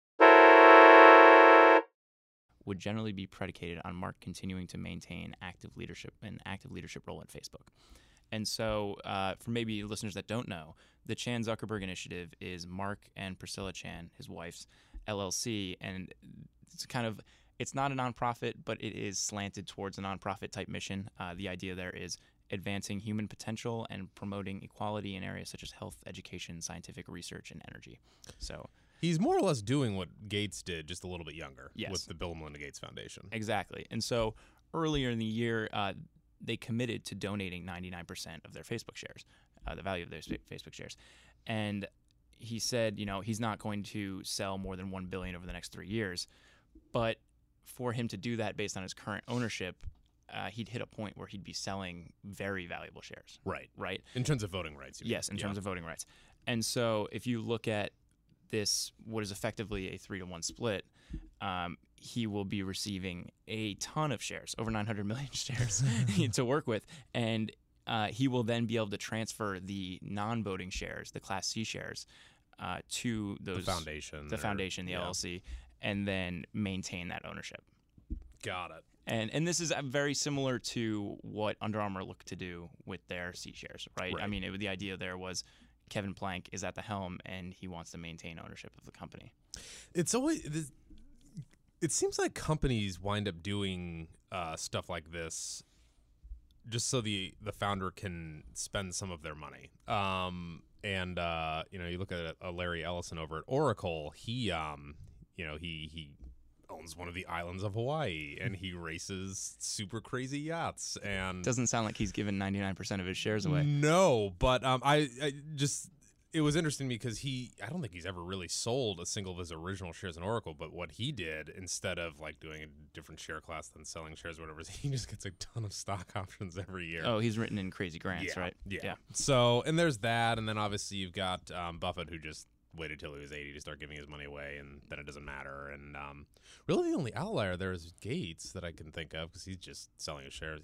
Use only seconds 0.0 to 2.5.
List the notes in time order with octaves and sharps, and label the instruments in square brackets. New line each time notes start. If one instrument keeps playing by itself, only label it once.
[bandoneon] E4 F#4 A4 A#4 C5 C#5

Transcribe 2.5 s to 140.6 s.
would generally be predicated on Mark continuing to maintain active leadership an active leadership role at Facebook. And so, uh, for maybe listeners that don't know, the Chan Zuckerberg Initiative is Mark and Priscilla Chan, his wife's LLC, and it's kind of it's not a nonprofit, but it is slanted towards a nonprofit type mission. Uh, the idea there is advancing human potential and promoting equality in areas such as health, education, scientific research, and energy. So, He's more or less doing what Gates did, just a little bit younger, Yes. with the Bill and Melinda Gates Foundation. Exactly. And so earlier in the year, uh, they committed to donating 99% of their Facebook shares, uh, the value of their Facebook shares. And he said, you know, he's not going to sell more than 1 billion over the next 3 years. But for him to do that based on his current ownership, uh, he'd hit a point where he'd be selling very valuable shares, Right. right? In terms of voting rights. you mean. Yes, in Yeah. terms of voting rights. And so if you look at this, what is effectively a three to one split, um, he will be receiving a ton of shares, over 900 million shares to work with. And uh, he will then be able to transfer the non voting shares, the Class C shares, uh, to those foundation the or- foundation, the yeah. LLC, and then maintain that ownership. Got it. And and this is uh, very similar to what Under Armour looked to do with their C shares, right? I mean, it, the idea there was Kevin Plank is at the helm and he wants to maintain ownership of the company. It's always. It seems like companies wind up doing uh, stuff like this just so the the founder can spend some of their money. Um, and uh, you know, you look at uh, Larry Ellison over at Oracle. He, um, you know, he he owns one of the islands of Hawaii, and he races super crazy yachts. And Doesn't sound like he's given 99% of his shares away. no, but um, I, I just it was interesting to me because he I don't think he's ever really sold a single of his original shares in Oracle. But what he did instead of like doing a different share class than selling shares, or whatever, he just gets a ton of stock options every year. Oh, he's written in crazy grants, yeah, right? Yeah. So and there's that, and then obviously you've got um, Buffett who just waited till he was 80 to start giving his money away, and then it doesn't matter. And um, really, the only outlier there is Gates that I can think of because he's just selling his shares.